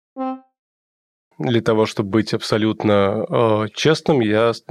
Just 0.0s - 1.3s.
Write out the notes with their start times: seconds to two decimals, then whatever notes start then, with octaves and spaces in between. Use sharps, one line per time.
0.18 C4